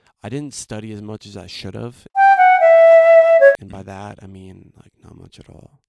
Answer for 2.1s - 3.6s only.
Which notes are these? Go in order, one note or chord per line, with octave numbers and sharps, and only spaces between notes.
G5
F#5
E5
C#5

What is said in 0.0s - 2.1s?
I didn't study as much as I should have.